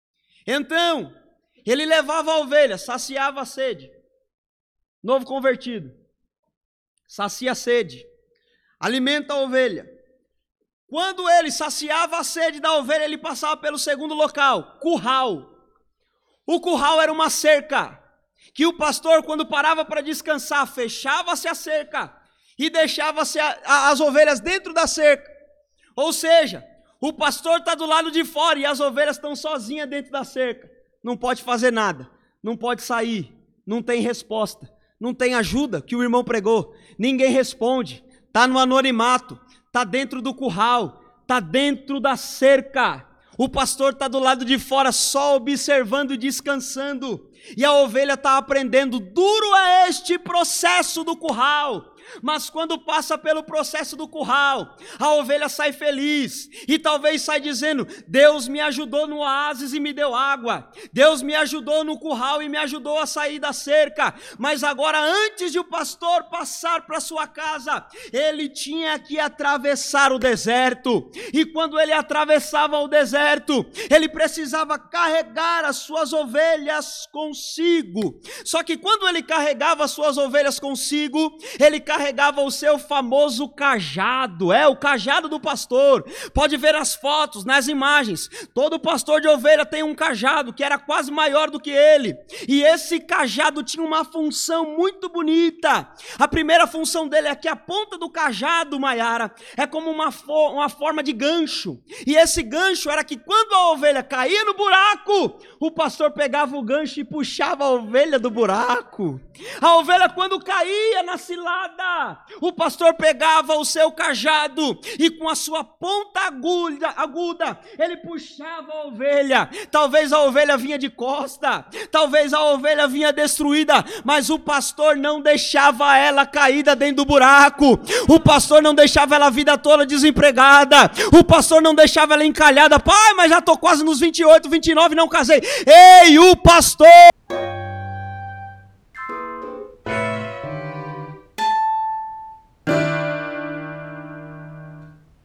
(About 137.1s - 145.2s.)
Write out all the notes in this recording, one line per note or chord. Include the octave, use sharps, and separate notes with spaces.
G2 F4 C#5 D#5 G5
C6 E6 G6 A6 C7
A#3 E4 G#4 B4 C6 D#6
D4 G4 G#4 B4 C5
A2 C3 F4 B4 C#5 E5 F#6 C#7
D3 D#3 G4
A5
D#3 D4 E4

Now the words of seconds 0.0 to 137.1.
Então, ele levava a ovelha, saciava a sede. Novo convertido, sacia a sede, alimenta a ovelha. Quando ele saciava a sede da ovelha, ele passava pelo segundo local, curral. O curral era uma cerca que o pastor, quando parava para descansar, fechava-se a cerca e deixava-se as ovelhas dentro da cerca. Ou seja, o pastor está do lado de fora e as ovelhas estão sozinhas dentro da cerca. Não pode fazer nada, não pode sair, não tem resposta, não tem ajuda que o irmão pregou, ninguém responde, está no anonimato, está dentro do curral, está dentro da cerca. O pastor está do lado de fora só observando e descansando. E a ovelha está aprendendo. Duro é este processo do curral. Mas quando passa pelo processo do curral, a ovelha sai feliz e talvez sai dizendo: Deus me ajudou no oásis e me deu água. Deus me ajudou no curral e me ajudou a sair da cerca. Mas agora, antes de o pastor passar para sua casa, ele tinha que atravessar o deserto. E quando ele atravessava o deserto, ele precisava carregar as suas ovelhas consigo. Só que quando ele carregava as suas ovelhas consigo, ele carregava carregava o seu famoso cajado, é o cajado do pastor. Pode ver as fotos, nas imagens. Todo pastor de ovelha tem um cajado que era quase maior do que ele. E esse cajado tinha uma função muito bonita. A primeira função dele é que a ponta do cajado, Maiara, é como uma, fo uma forma de gancho. E esse gancho era que quando a ovelha caía no buraco, o pastor pegava o gancho e puxava a ovelha do buraco. A ovelha, quando caía na cilada, o pastor pegava o seu cajado e com a sua ponta aguda, aguda, ele puxava a ovelha. Talvez a ovelha vinha de costa, talvez a ovelha vinha destruída, mas o pastor não deixava ela caída dentro do buraco. O pastor não deixava ela a vida toda desempregada. O pastor não deixava ela encalhada. Pai, mas já tô quase nos 28, 29, não casei. Ei, o pastor